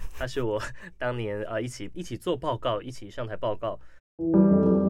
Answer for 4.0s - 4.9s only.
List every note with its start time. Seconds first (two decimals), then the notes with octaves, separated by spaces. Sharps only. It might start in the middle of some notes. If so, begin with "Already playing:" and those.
4.19 E3
4.34 G3
4.50 F2
4.66 G3